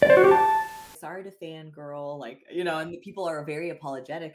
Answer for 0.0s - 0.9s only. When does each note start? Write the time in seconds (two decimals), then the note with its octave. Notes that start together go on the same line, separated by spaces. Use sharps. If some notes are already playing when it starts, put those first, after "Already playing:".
0.02 D5
0.10 C5
0.17 F#4
0.24 G4
0.31 A5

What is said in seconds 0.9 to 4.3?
sorry to fangirl, like, you know, and people are very apologetic.